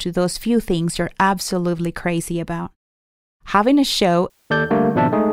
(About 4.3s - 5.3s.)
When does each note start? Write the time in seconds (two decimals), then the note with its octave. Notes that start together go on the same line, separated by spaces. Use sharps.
4.50 D#2 A4 D5 G6
4.70 D3 G3 A3 A#3
4.95 G#1 B2 F3 D4 E5 A5
5.13 G#3 A3 D#4 G#4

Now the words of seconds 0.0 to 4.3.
to those few things you're absolutely crazy about. Having a show